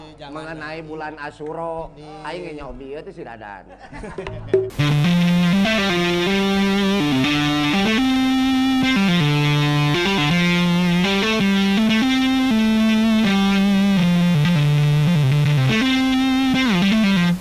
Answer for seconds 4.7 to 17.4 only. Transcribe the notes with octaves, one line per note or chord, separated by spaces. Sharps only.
D3
D3
F3
G3
A3
G3
F3
G3
D3
C3
D3
G3
A3
C4
C4
G3
F3
D3
F3
G3
D3
F3
G3
A3
G3
A3
A3
C4
A3
G3
F3
D3
F3
D3
F3
D3
C3
D3
D3
C3
A3
C4
C4
F3
G3
A3
G3
F3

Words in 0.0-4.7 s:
mengenai bulan Asyura. Aing nyobi teh si Dadan.